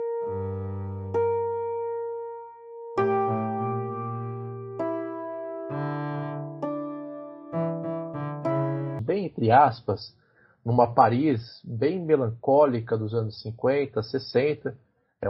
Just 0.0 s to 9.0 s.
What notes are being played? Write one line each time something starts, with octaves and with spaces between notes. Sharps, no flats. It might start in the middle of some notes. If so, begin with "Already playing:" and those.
Already playing: A#4
G2
A#4
A2 G4
A2
A#2
A#2
E4
D3
D4
E3
E3
D3
C#3 E4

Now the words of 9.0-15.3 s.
bem entre aspas, numa Paris bem melancólica dos anos 50, 60. É